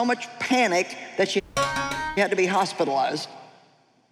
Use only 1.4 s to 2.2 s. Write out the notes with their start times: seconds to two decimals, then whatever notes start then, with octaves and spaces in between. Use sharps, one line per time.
1.57 C#4
1.62 D#4
1.76 C#4
1.91 D#4